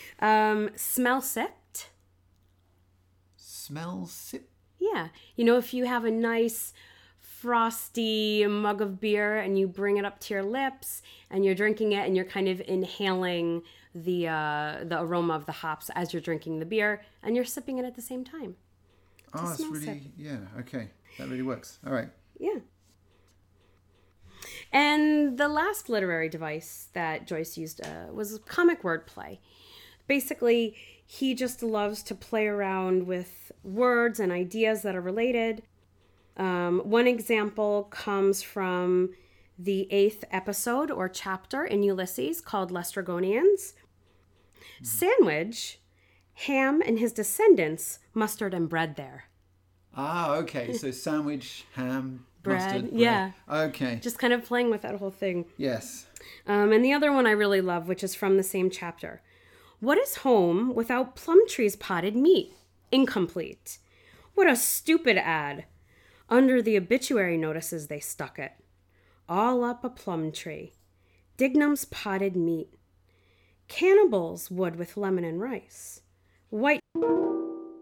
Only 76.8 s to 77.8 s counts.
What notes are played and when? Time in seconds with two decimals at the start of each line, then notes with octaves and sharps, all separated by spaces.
76.95 E4
77.02 A#4
77.09 E4
77.16 F#4
77.23 G4